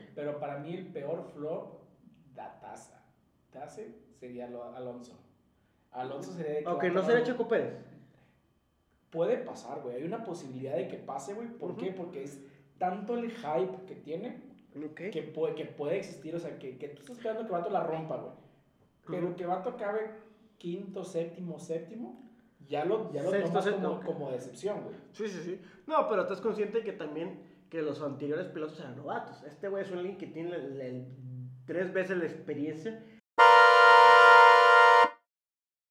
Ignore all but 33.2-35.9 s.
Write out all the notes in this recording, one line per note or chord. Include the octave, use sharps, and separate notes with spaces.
A#4 B4 D5 F5 A#5 C6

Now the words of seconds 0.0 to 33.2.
Pero para mí el peor flop da taza. Sería lo- Alonso. Alonso sería de que Ok, va a no sería Checo Pérez. Puede pasar, güey. Hay una posibilidad de que pase, güey. ¿Por qué? Porque es tanto el hype que tiene que puede, que puede existir, o sea, que, que tú estás esperando que Vato la rompa, güey. Pero Ujú. que Vato acabe quinto, séptimo, séptimo, ya lo, ya lo Sexto, tomas como, como decepción, güey. Sí, sí, sí. No, pero estás consciente que también que los anteriores pilotos eran novatos. Este güey es un alguien que tiene el- el- tres veces la experiencia